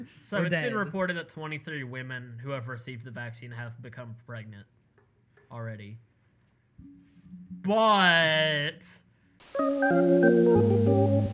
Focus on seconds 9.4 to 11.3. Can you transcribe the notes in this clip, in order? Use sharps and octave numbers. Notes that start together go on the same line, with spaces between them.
C#5
C#4 D#5
G5
F3 F5
A#3 G5
A#4
G#2 G#4
G4
C#4 G4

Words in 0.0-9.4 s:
So Or it's dead. been reported that 23 women who have received the vaccine have become pregnant already. But